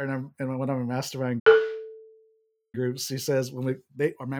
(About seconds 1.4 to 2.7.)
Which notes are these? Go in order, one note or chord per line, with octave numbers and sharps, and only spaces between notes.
A4